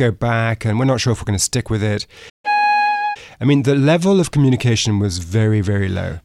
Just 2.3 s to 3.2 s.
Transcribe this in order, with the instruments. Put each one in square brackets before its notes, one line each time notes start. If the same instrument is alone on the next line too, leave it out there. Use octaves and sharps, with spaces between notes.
[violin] G#5